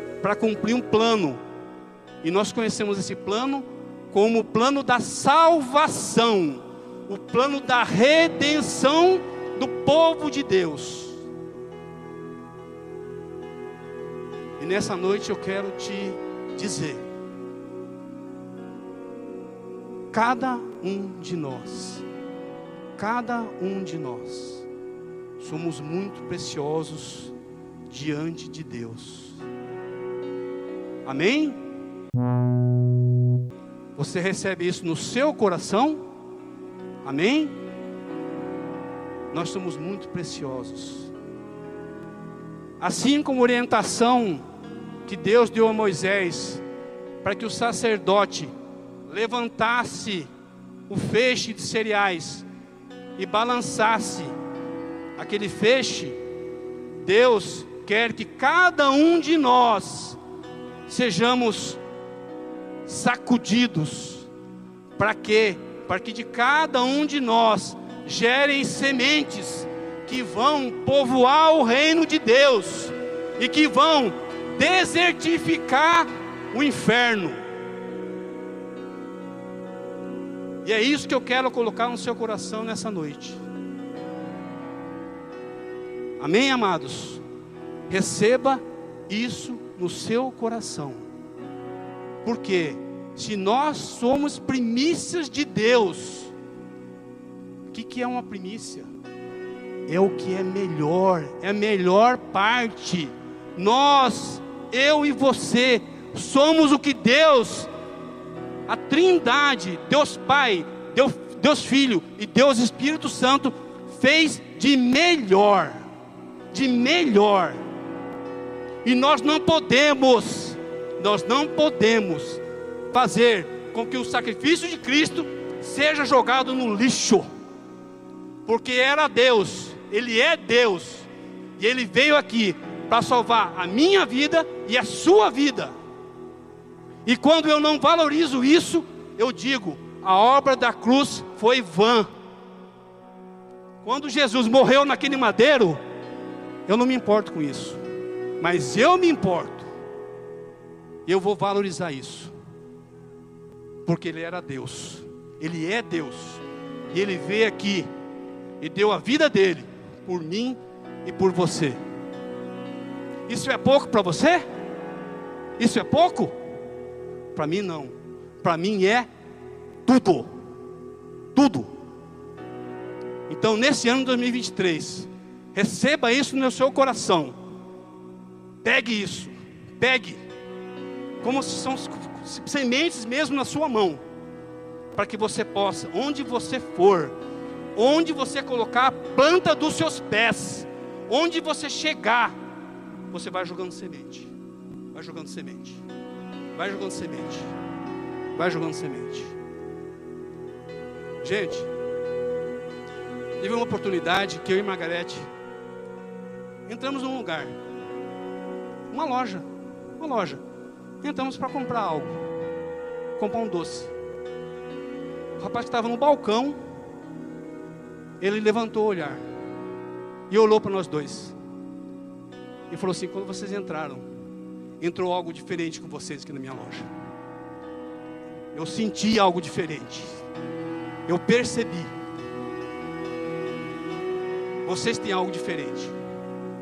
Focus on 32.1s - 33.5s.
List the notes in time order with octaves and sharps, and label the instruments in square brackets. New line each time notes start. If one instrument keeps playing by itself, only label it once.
[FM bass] B2